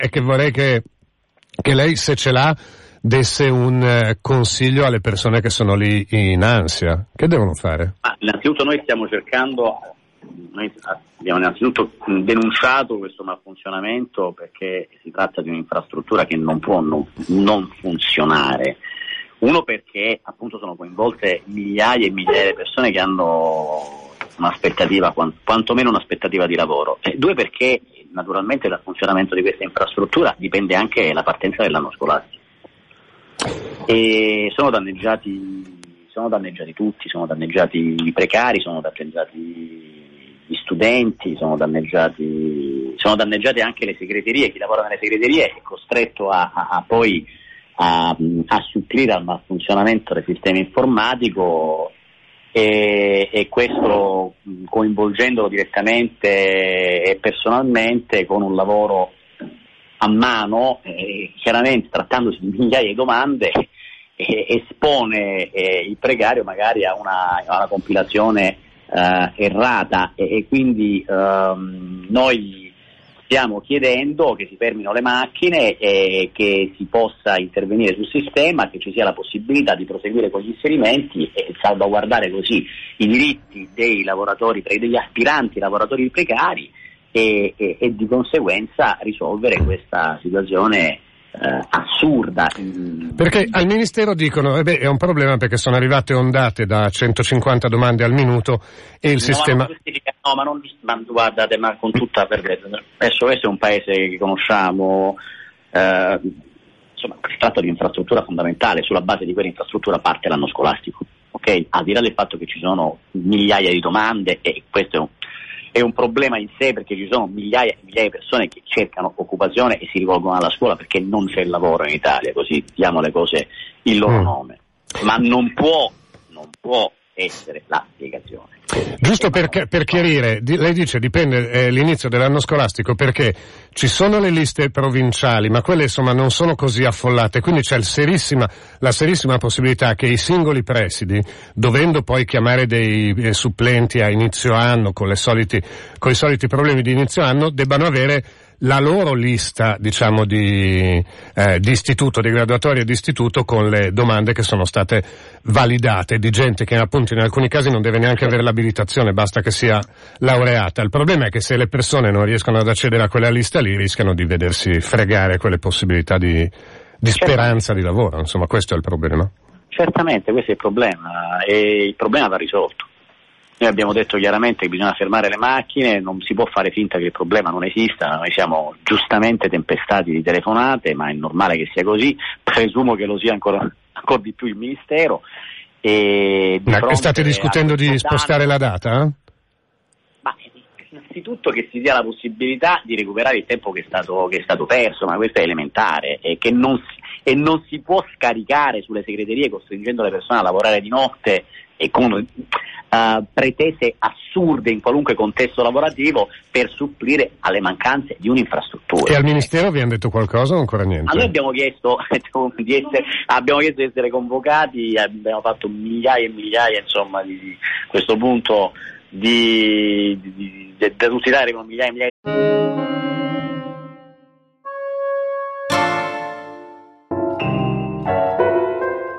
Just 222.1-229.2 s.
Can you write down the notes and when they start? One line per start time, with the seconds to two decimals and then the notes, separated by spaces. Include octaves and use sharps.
222.26 D#3 G#3 C#4
222.76 C4
224.66 C#5
225.70 D4 F4 A4
227.11 C#4 E4 F4 A5
227.40 C2 D#3 G3 C6 E7 F7
228.06 A#4 C#5 E5 F#5 A5
228.38 F4 F#4 A4 B4 E5
228.81 C5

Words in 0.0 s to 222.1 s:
è che vorrei che, che lei, se ce l'ha, desse un eh, consiglio alle persone che sono lì in ansia. Che devono fare? Ah, innanzitutto noi stiamo cercando noi abbiamo innanzitutto denunciato questo malfunzionamento perché si tratta di un'infrastruttura che non può non, non funzionare. Uno perché appunto sono coinvolte migliaia e migliaia di persone che hanno un'aspettativa, quantomeno un'aspettativa di lavoro. E due perché naturalmente dal funzionamento di questa infrastruttura dipende anche la partenza dell'anno scolastico. E sono danneggiati, sono danneggiati tutti, sono danneggiati i precari, sono danneggiati gli studenti, sono danneggiati, sono danneggiate anche le segreterie, chi lavora nelle segreterie è costretto a, a, a poi a, a supplire al malfunzionamento del sistema informatico e, e, questo coinvolgendolo direttamente e personalmente con un lavoro a mano, eh, chiaramente trattandosi di migliaia di domande, eh, espone eh, il precario magari a una, a una compilazione eh, errata. E, e quindi ehm, noi stiamo chiedendo che si fermino le macchine e che si possa intervenire sul sistema, che ci sia la possibilità di proseguire con gli inserimenti e salvaguardare così i diritti dei lavoratori, degli aspiranti lavoratori precari e, e, e di conseguenza risolvere questa situazione eh, assurda. Perché al Ministero dicono, eh beh, è un problema perché sono arrivate ondate da 150 domande al minuto e il no, sistema... no, ma non ma, guardate, ma con tutta perdete. Adesso questo è un paese che conosciamo, eh, insomma, si tratta di infrastruttura fondamentale, sulla base di quell'infrastruttura parte l'anno scolastico. Okay? Al di là del fatto che ci sono migliaia di domande e questo è un è un problema in sé perché ci sono migliaia e migliaia di persone che cercano occupazione e si rivolgono alla scuola perché non c'è lavoro in Italia, così diamo le cose il loro mm. nome. Ma non può, non può essere la spiegazione. Giusto per, per chiarire, di, lei dice dipende eh, l'inizio dell'anno scolastico perché ci sono le liste provinciali, ma quelle insomma non sono così affollate, quindi c'è serissima, la serissima possibilità che i singoli presidi, dovendo poi chiamare dei eh, supplenti a inizio anno con, soliti, con i soliti problemi di inizio anno, debbano avere la loro lista, diciamo, di, eh, di istituto, di graduatoria di istituto con le domande che sono state validate di gente che appunto in alcuni casi non deve neanche avere l'abilitazione, basta che sia laureata. Il problema è che se le persone non riescono ad accedere a quella lista lì rischiano di vedersi fregare quelle possibilità di, di speranza di lavoro, insomma questo è il problema. Certamente, questo è il problema e il problema va risolto. Noi abbiamo detto chiaramente che bisogna fermare le macchine, non si può fare finta che il problema non esista, noi siamo giustamente tempestati di telefonate, ma è normale che sia così, presumo che lo sia ancora, ancora di più il Ministero. E ma state discutendo di spostare la data? Ma innanzitutto che si dia la possibilità di recuperare il tempo che è stato, che è stato perso, ma questo è elementare, e che non si, e non si può scaricare sulle segreterie costringendo le persone a lavorare di notte e con uh, pretese assurde in qualunque contesto lavorativo per supplire alle mancanze di un'infrastruttura. E al Ministero vi hanno detto qualcosa o ancora niente? A noi abbiamo chiesto, di essere, abbiamo chiesto di essere convocati, abbiamo fatto migliaia e migliaia insomma, di, a questo punto di, di, di, da dati con migliaia e migliaia